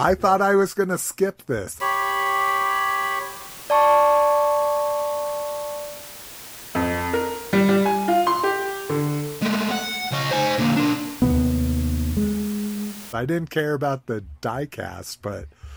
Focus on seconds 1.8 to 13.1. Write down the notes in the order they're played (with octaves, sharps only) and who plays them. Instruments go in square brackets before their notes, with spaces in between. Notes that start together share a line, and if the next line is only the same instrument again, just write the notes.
[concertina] G4 C#5 B5
[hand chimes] D5 A5 C#6
[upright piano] F2
A#4
G3
G3
G#5
F4
C6
G4
D3
[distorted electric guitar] G#3 A3
F#5
C#3 D#5
C5 G#5
D3 A#3
D4 A#4
[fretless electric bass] D#2 G#2 C3 B3
G#3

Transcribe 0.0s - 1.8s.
I thought I was gonna skip this.